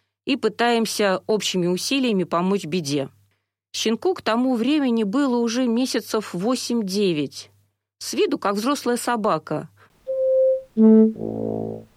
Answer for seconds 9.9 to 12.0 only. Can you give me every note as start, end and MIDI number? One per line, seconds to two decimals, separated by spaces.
10.08 10.56 72
10.77 11.04 57
11.16 11.76 33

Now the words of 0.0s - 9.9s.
и пытаемся общими усилиями помочь беде. Щенку к тому времени было уже месяцев 8-9. С виду как взрослая собака,